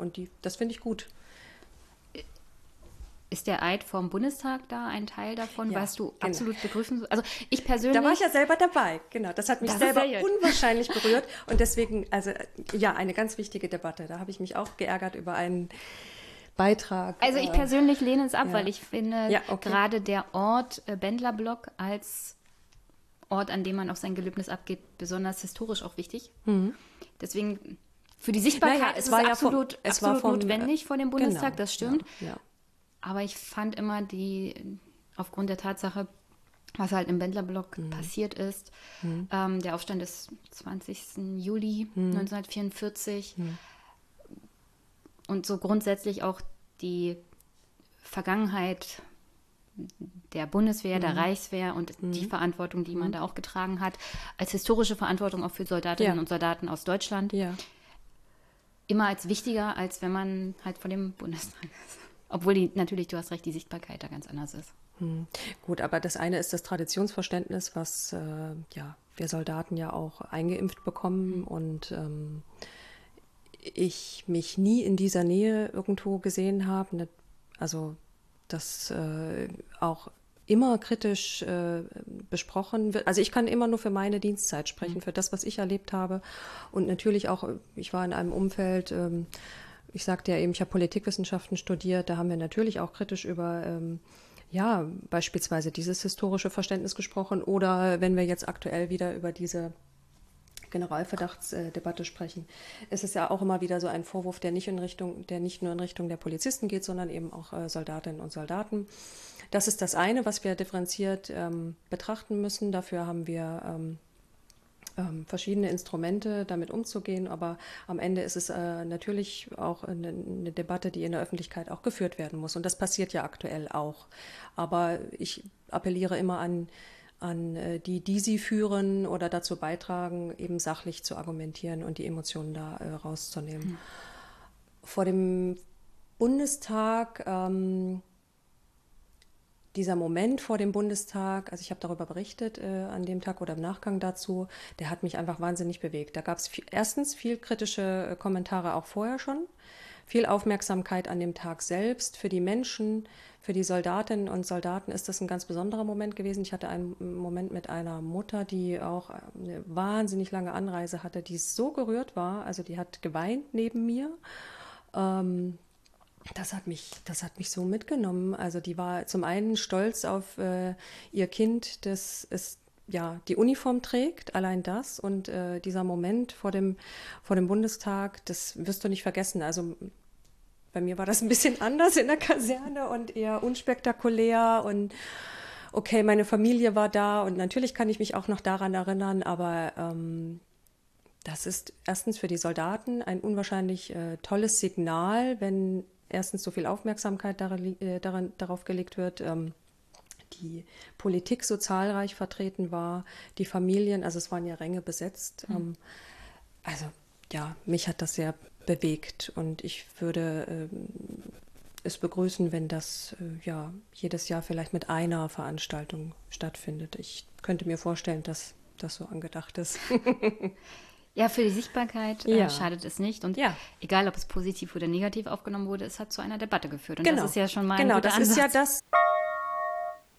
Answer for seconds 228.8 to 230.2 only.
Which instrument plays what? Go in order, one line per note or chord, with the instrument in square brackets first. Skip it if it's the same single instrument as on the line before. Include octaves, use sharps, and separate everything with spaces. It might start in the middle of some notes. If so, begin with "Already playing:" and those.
[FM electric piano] D#5 F5 C#6 A#6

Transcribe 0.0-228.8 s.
Und die, das finde ich gut. Ist der Eid vom Bundestag da ein Teil davon, Ja, was du genau. absolut begrüßen Also ich persönlich. Da war ich ja selber dabei, genau. Das hat mich Das ist selber unwahrscheinlich berührt. Und deswegen, also ja, eine ganz wichtige Debatte. Da habe ich mich auch geärgert über einen Beitrag. Also ich äh, persönlich lehne es ab, ja. weil ich finde, Ja, okay. gerade der Ort äh, Bendlerblock als Ort, an dem man auch sein Gelöbnis abgeht, besonders historisch auch wichtig. Deswegen für die Sichtbarkeit Mhm. Naja, ist es war es ja vom- absolut, es war absolut vom, notwendig äh, vor dem Bundestag, genau, das stimmt. Ja. Aber ich fand immer die, aufgrund der Tatsache, was halt im Bendlerblock Mhm. passiert ist, ähm, der Aufstand des 20. Juli Mhm. 1944 und so grundsätzlich auch die Vergangenheit der Bundeswehr, Mhm. der Reichswehr und die Verantwortung, die man da auch getragen hat, als historische Verantwortung auch für Soldatinnen Ja. und Soldaten aus Deutschland, ja. immer als wichtiger, als wenn man halt vor dem Bundestag ist. Obwohl die, natürlich, du hast recht, die Sichtbarkeit da ganz anders ist. Hm. Gut, aber das eine ist das Traditionsverständnis, was äh, ja wir Soldaten ja auch eingeimpft bekommen und ähm, ich mich nie in dieser Nähe irgendwo gesehen habe. Ne- Also das äh, auch immer kritisch äh, besprochen wird. Also ich kann immer nur für meine Dienstzeit sprechen, für das, was ich erlebt habe. Und natürlich auch, ich war in einem Umfeld, ähm, ich sagte ja eben, ich habe Politikwissenschaften studiert, da haben wir natürlich auch kritisch über ähm, ja, beispielsweise dieses historische Verständnis gesprochen oder wenn wir jetzt aktuell wieder über diese Generalverdachtsdebatte sprechen, ist es ja auch immer wieder so ein Vorwurf, der nicht in Richtung, der nicht nur in Richtung der Polizisten geht, sondern eben auch äh, Soldatinnen und Soldaten. Das ist das eine, was wir differenziert ähm, betrachten müssen. Dafür haben wir ähm, ähm, verschiedene Instrumente, damit umzugehen. Aber am Ende ist es äh, natürlich auch eine, eine Debatte, die in der Öffentlichkeit auch geführt werden muss. Und das passiert ja aktuell auch. Aber ich appelliere immer an, an äh, die, die sie führen oder dazu beitragen, eben sachlich zu argumentieren und die Emotionen da äh, rauszunehmen. Vor dem Bundestag ähm, dieser Moment vor dem Bundestag, also ich habe darüber berichtet äh, an dem Tag oder im Nachgang dazu, der hat mich einfach wahnsinnig bewegt. Da gab es erstens viel kritische äh, Kommentare auch vorher schon, viel Aufmerksamkeit an dem Tag selbst. Für die Menschen, für die Soldatinnen und Soldaten ist das ein ganz besonderer Moment gewesen. Ich hatte einen Moment mit einer Mutter, die auch eine wahnsinnig lange Anreise hatte, die so gerührt war, also die hat geweint neben mir. Ähm, das hat mich, das hat mich so mitgenommen. Also die war zum einen stolz auf äh, ihr Kind, das es ja die Uniform trägt, allein das und äh, dieser Moment vor dem vor dem Bundestag, das wirst du nicht vergessen. Also bei mir war das ein bisschen anders in der Kaserne und eher unspektakulär und okay, meine Familie war da und natürlich kann ich mich auch noch daran erinnern, aber ähm, das ist erstens für die Soldaten ein unwahrscheinlich äh, tolles Signal, wenn erstens so viel Aufmerksamkeit daran, äh, daran, darauf gelegt wird, ähm, die Politik so zahlreich vertreten war, die Familien, also es waren ja Ränge besetzt. Ähm, also ja, mich hat das sehr bewegt und ich würde ähm, es begrüßen, wenn das äh, ja jedes Jahr vielleicht mit einer Veranstaltung stattfindet. Ich könnte mir vorstellen, dass das so angedacht ist. Ja, für die Sichtbarkeit Ja. äh, schadet es nicht. Und Ja. egal, ob es positiv oder negativ aufgenommen wurde, es hat zu einer Debatte geführt. Und genau. das ist ja schon mal genau, ein guter das ist ja Ansatz.